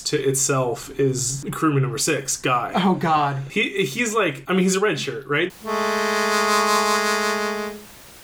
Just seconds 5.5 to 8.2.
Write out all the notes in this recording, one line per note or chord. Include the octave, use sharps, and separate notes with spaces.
G#3 A3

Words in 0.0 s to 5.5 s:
to itself is crewman number six, Guy. oh God, He he's like I mean he's a red shirt, right?